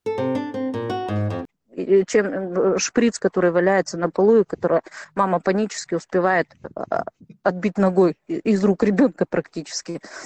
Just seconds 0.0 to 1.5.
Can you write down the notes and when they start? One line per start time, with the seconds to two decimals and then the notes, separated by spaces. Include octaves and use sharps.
0.06 A4
0.18 C3
0.35 D4
0.54 C4
0.74 A#2
0.90 F#4
1.08 G#2
1.30 F2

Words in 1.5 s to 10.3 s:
э, чем э, шприц, который валяется на полу, и который мама панически успевает э, отбить ногой из рук ребенка практически.